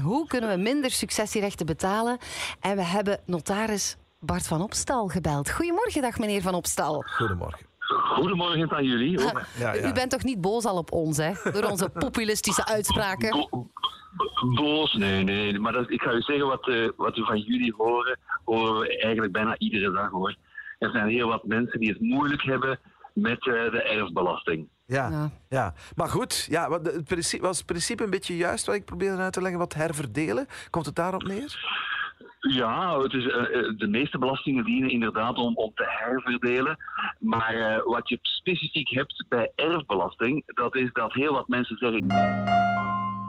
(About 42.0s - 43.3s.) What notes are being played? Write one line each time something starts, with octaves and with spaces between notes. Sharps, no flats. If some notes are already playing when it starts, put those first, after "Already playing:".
Already playing: A2 G3 C4
F5
D#5
F5
C6